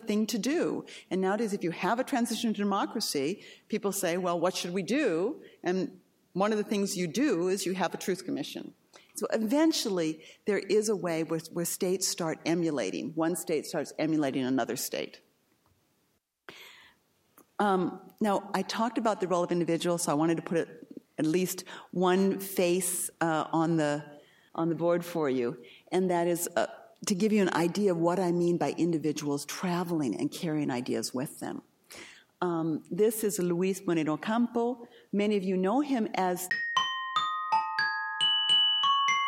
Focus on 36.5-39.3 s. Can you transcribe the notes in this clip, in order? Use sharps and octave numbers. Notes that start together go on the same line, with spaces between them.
A#6
C6
D#6
A5
G#6
F#7
F#7
C#6
C7